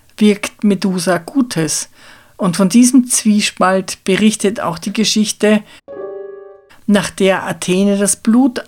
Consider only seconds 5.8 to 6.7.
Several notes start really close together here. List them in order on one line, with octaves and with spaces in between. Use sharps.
C#5 G#4 G4 D5